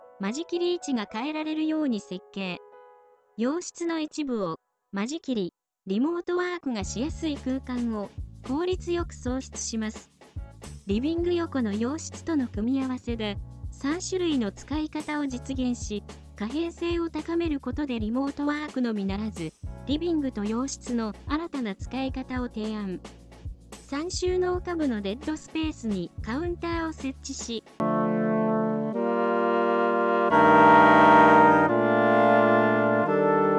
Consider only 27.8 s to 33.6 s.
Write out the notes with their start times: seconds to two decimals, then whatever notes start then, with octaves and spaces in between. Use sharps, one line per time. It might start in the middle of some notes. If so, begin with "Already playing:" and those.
Already playing: D3 F3 A3
28.93 G3 A#3 F4
30.30 G2 D#3 A3 D#4 A#4
31.68 A#2 A3 D4 F4
33.04 D#3 G3 D4 A4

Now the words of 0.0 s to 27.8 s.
間仕切り位置が変えられるように設計。洋室の一部を間仕切り、リモートワークがしやすい空間を効率よく創出します。リビング横の洋室との組み合わせで 3種類の使い方を実現し、可変性を高めることでリモートワークのみならず、リビングと洋室の新たな使い方を提案。3収納下部のデッドスペースにカウンターを設置し、